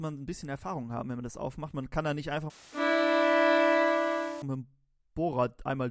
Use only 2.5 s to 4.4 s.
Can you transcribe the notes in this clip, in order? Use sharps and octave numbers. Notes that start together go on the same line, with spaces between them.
D4 E4